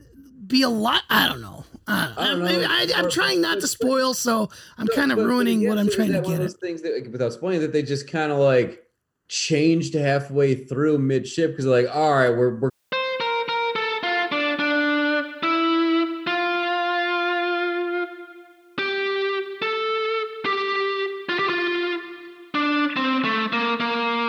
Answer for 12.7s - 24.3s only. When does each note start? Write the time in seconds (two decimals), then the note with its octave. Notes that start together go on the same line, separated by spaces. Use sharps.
12.93 C5
13.20 A#4
13.49 A#4
13.76 A4
14.03 F4
14.32 D4
14.59 D4
15.43 E4
16.27 F4
18.79 G4
19.62 A4
20.45 G4
21.29 F4
21.39 G4
21.49 F4
22.55 D4
22.96 C4
23.25 A3
23.53 A#3
23.80 A#3